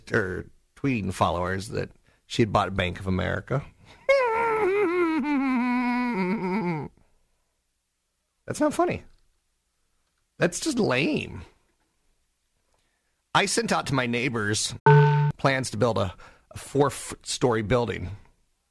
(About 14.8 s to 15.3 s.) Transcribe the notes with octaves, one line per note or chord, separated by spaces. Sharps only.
D3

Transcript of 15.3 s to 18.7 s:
plans to build a, a four story building.